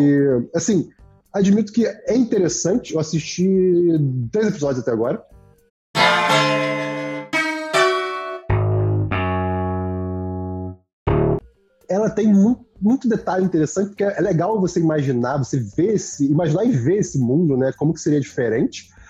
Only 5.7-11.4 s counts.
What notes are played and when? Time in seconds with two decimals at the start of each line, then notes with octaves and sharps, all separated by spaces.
5.95 A#2 F3 A3
6.29 D3 G#3 C5
7.33 D#4
7.73 F#4 D5 E5
8.49 G#1
9.11 F#2
11.07 D1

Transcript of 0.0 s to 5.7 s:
E, assim, admito que é interessante. Eu assisti três episódios até agora.